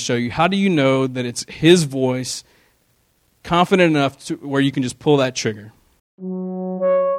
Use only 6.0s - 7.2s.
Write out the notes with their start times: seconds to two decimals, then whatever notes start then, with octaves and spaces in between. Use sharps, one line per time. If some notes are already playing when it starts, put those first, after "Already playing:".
6.20 F#3
6.80 C#5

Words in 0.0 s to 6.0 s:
show you. How do you know that it's His voice, confident enough to where you can just pull that trigger?